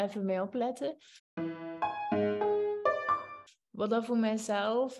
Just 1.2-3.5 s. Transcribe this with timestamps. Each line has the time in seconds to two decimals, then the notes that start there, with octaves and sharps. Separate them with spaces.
1.37 E3
1.82 G#5
2.12 G#2
2.41 G#4
2.85 D5
3.09 D6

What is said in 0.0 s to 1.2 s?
even mee opletten.